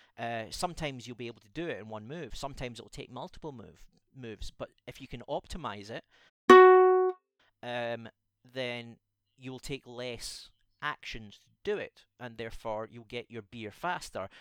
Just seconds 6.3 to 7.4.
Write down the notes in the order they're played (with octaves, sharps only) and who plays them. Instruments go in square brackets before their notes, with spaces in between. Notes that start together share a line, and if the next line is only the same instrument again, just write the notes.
[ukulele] F#4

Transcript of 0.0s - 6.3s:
Uh, sometimes you'll be able to do it in one move. Sometimes it'll take multiple move moves. But if you can optimize it,